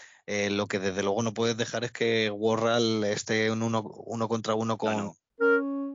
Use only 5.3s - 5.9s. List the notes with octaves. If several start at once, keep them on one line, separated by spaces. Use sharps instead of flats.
C#4 A#4